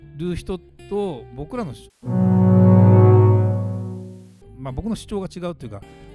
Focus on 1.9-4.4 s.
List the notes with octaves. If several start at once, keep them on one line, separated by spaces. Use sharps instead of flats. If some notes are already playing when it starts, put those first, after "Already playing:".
G#2 B2 F#3